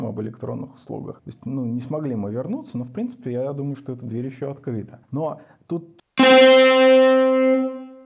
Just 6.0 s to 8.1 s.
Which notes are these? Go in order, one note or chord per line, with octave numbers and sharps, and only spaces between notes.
C4 C5